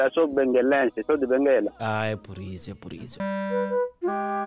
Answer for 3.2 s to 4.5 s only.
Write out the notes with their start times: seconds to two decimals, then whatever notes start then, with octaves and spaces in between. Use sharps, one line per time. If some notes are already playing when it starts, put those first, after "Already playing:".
Already playing: G3
3.50 B4
3.69 B4
4.01 F4
4.07 G#3 G4